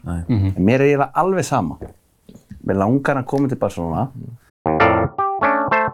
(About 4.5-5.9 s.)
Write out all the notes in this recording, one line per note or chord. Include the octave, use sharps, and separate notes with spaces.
D#2
F2 A2 A4 A#4 D5 F5
G4
A3 C#4 D4
A3 C5 A5